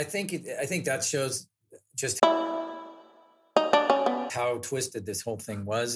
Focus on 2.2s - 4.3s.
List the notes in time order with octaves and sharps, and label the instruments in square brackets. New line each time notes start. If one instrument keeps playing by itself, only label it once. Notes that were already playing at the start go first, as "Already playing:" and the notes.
[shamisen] E4
D#4
D4
C#4
B3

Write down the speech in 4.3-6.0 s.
how twisted this whole thing was.